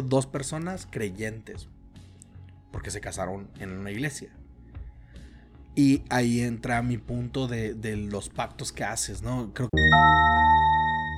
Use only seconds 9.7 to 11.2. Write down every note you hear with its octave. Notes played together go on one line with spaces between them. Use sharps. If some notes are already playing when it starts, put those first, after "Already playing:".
D#2 A#6
F5 A5 E6
A5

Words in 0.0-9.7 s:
dos personas creyentes. Porque se casaron en una iglesia. Y ahí entra mi punto de, de los pactos que haces, ¿no? Creo